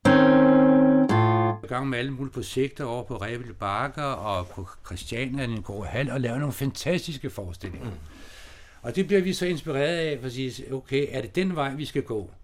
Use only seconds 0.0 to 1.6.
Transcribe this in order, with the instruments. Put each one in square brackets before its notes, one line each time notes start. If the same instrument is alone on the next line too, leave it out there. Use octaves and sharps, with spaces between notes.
[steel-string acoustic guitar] D#3 C4 C#4
A2 F4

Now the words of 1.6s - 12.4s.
gang med alle mulige projekter over på Rebel Bakker og på Christiania i en god hal, og laver nogle fantastiske forestillinger. Mm. Og det bliver vi så inspireret af, for at sige, okay, er det den vej, vi skal gå?